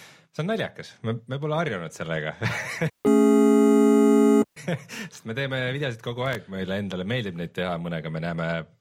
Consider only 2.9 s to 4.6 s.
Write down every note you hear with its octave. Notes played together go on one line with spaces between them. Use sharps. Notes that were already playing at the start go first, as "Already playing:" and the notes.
A3 C#4 G#4